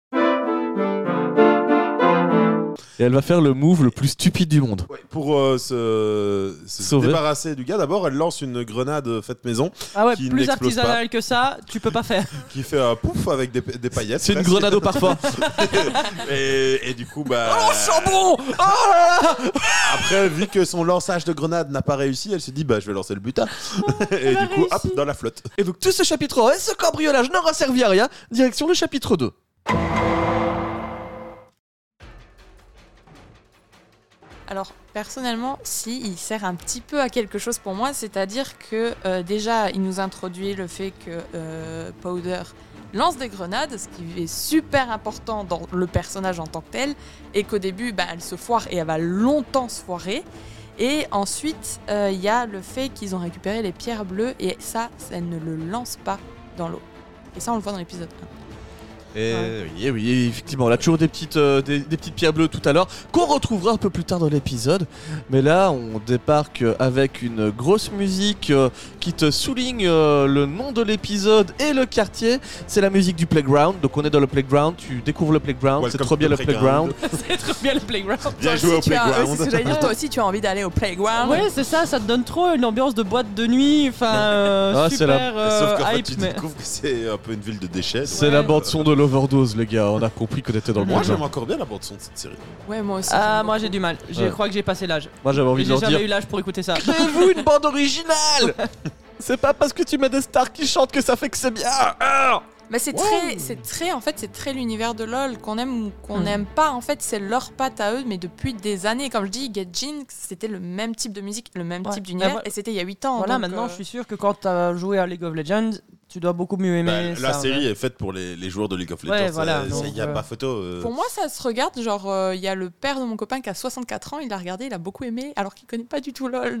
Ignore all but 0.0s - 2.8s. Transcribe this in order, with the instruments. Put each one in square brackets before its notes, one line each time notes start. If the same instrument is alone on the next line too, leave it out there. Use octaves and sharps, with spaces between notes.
[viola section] C4 E4 B4 D5
B3 E4 A4
G3 D4 A4
D3 F3 B3
A3 D4 F4 A4
B3 D4 F4 A4
F3 C4 F4 B4
E3 A3 D4 A4